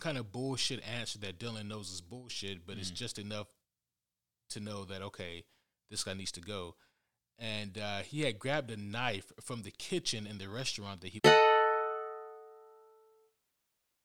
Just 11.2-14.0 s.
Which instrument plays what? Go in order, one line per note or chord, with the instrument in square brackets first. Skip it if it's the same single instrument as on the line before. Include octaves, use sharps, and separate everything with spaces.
[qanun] A4 D#5 F#5